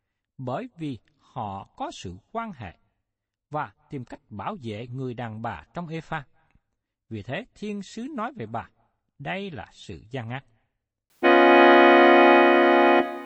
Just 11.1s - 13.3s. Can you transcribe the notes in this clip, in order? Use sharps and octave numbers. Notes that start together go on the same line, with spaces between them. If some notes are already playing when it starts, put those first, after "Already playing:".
B3 C#4 F4 D#5 F#5 G#5